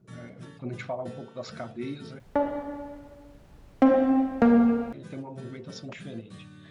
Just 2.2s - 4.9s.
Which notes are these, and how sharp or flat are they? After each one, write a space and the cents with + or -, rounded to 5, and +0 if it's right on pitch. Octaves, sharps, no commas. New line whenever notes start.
D4 -30
C4 +25
A#3 +10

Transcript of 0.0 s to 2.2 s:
Né? Quando a gente falar um pouco das cadeias, a